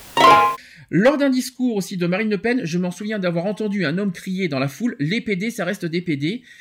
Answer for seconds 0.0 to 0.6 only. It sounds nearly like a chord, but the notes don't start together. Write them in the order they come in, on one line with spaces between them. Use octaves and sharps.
A#5 E5 C6 A#4 G#5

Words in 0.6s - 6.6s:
Lors d'un discours aussi de Marine Le Pen, je m'en souviens d'avoir entendu un homme crier dans la foule "Les PD, ça reste des PD",